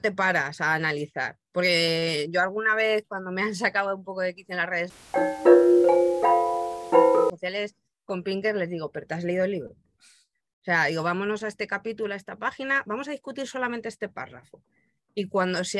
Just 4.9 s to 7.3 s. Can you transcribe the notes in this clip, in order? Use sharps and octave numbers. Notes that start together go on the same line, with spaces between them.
D#4 C#5 G5
F4 A#4 B4 C#5 D5 E5
C5 G#5
A4 F5 G5 B5
E4 B4 C5 G5 B5
A4 A#4